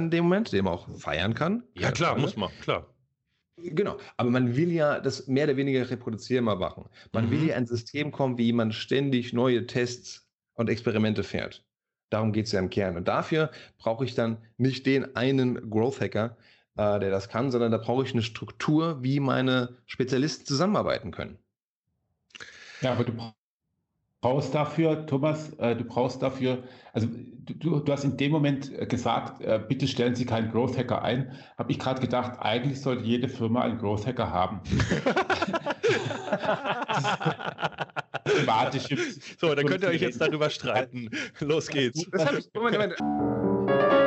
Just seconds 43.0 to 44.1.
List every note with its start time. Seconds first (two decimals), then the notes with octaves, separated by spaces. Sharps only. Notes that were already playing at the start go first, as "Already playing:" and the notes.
Already playing: D2
43.19 E1
43.43 G3
43.68 C#3 C#5
43.80 D5
43.90 C#4 C#5